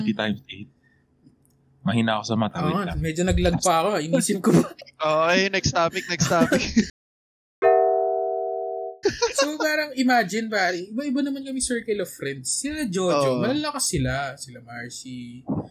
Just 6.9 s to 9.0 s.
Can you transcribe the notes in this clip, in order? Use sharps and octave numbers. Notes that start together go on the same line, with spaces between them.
G4 A#4 E5 F#5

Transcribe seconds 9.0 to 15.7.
so, parang imagine, pare, iba-iba naman kami circle of friends. Sila Jojo, Oo. malalakas sila. Sila Marcy,